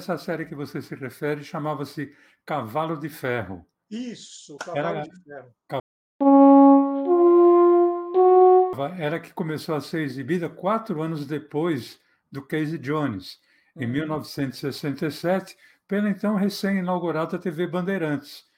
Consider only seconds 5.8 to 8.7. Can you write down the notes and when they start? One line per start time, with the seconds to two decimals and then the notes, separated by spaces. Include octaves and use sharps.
6.21 C#4
7.08 F4
8.15 F#4